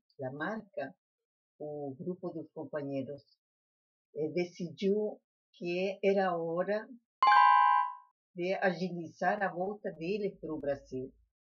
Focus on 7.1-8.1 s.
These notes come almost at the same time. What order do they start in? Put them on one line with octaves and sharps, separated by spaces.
C6 G#5 G6 B5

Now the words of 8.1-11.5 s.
de agilizar a volta deles para o Brasil.